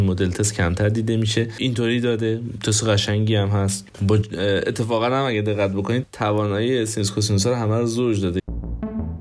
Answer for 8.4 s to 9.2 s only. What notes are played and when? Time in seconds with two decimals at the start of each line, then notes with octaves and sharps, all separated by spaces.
8.48 A#1
8.63 A#1
8.83 A3
8.99 E2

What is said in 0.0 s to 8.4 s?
مدل تست کمتر دیده میشه. اینطوری داده. تست قشنگی هم هست. با اتفاقا هم اگه دقت بکنید توانایی سینوس کوسینوس رو همه رو زوج داده.